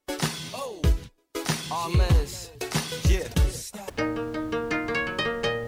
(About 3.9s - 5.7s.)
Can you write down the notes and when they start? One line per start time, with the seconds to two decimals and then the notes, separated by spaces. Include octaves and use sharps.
3.97 A#2 D#4
4.16 A#3
4.34 D#4
4.52 A#3
4.71 D#4 F4
4.88 A#3
4.95 C#5
5.07 F#3
5.19 D#5
5.25 A#3
5.43 A#2 D#5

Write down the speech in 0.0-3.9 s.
oh, Arles. Yeah.